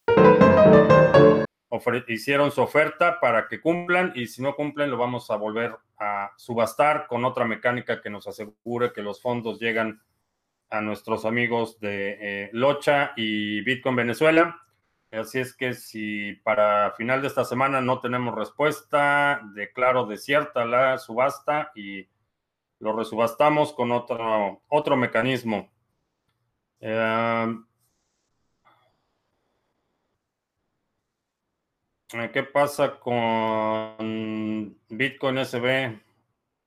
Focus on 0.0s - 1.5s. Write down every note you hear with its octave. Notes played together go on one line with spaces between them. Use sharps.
A#4
D#3 F#3 A3 C5
B4
F#2 C5
D#5
D#3 F#3 A3
D5
D#2 C5
D3 F3 A3 C#5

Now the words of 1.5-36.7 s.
hicieron su oferta para que cumplan y si no cumplen lo vamos a volver a subastar con otra mecánica que nos asegure que los fondos llegan a nuestros amigos de eh, Locha y Bitcoin Venezuela. Así es que si para final de esta semana no tenemos respuesta, declaro desierta la subasta y lo resubastamos con otro, otro mecanismo. Eh, ¿Qué pasa con Bitcoin SB?